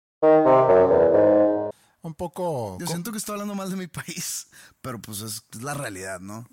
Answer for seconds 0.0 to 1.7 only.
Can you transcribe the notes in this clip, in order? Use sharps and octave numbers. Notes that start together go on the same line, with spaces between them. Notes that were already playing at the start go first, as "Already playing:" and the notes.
D#3
C3
F#2
E2
G#2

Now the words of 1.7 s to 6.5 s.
un poco... Yo siento que estoy hablando mal de mi país, pero pues es, es la realidad, ¿no?